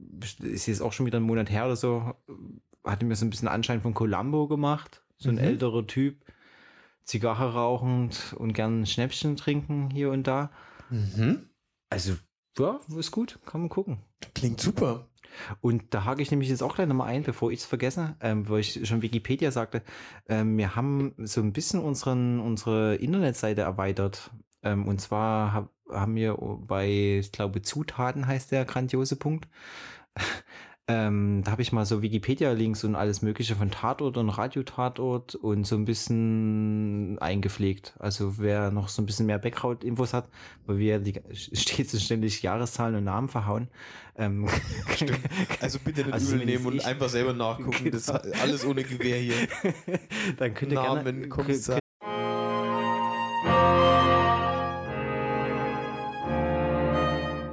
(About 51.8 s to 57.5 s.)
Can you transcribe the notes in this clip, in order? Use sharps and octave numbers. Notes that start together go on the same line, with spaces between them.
A#2 F3 G#3 C6
A#5
A#5
F2 C3 F3 A#3 A#5
C6
A#5
G#5
D2 C3 D#3 G#3
G#5
D#2 D3 F3
D#5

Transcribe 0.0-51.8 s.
ist jetzt auch schon wieder einen Monat her oder so, hatte mir so ein bisschen Anschein von Columbo gemacht. So ein Mhm. älterer Typ, Zigarre rauchend und gern Schnäppchen trinken hier und da. mhm. Also, ja, ist gut, kann man gucken. klingt super. Und da hake ich nämlich jetzt auch gleich nochmal ein, bevor ich es vergesse, ähm, weil ich schon Wikipedia sagte, ähm, wir haben so ein bisschen unseren, unsere Internetseite erweitert. Ähm, und zwar hab, haben wir bei, ich glaube, Zutaten heißt der grandiose Punkt. Ähm, da habe ich mal so Wikipedia-Links und alles Mögliche von Tatort und Radiotatort und so ein bisschen eingepflegt. Also wer noch so ein bisschen mehr Background-Infos hat, weil wir die stets und ständig Jahreszahlen und Namen verhauen. Ähm, Also bitte nicht Also übel nehmen und einfach selber nachgucken. Das Genau. ist alles ohne Gewehr hier. dann könnt ihr Namen, gerne, Kommissare.